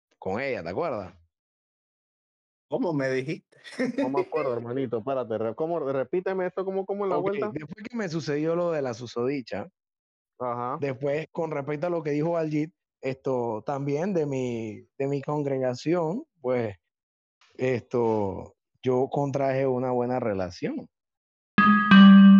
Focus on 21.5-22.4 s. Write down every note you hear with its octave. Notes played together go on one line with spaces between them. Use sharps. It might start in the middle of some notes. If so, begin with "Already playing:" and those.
G#3
G3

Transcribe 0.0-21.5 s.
con ella, ¿te acuerdas? ¿Cómo me dijiste? No me acuerdo, hermanito. Espérate, ¿cómo? repíteme esto, ¿cómo, cómo en la vuelta? Después que me sucedió lo de la susodicha, Ajá. Después, con respecto a lo que dijo Baljit, esto también de mi, de mi congregación, pues, esto, yo contraje una buena relación.